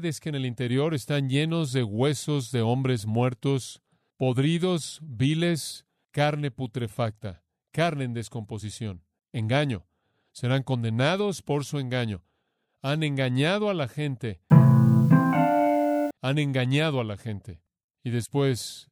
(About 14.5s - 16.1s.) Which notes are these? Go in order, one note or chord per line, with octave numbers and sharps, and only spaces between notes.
A2 C3 E3 G3
E3 C4
D4 F5 F#5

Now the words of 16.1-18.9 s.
han engañado a la gente. Y después,